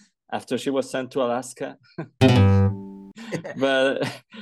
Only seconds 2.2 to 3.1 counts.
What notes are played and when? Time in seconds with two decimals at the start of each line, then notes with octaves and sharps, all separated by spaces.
2.21 C3
2.28 B2
2.36 G2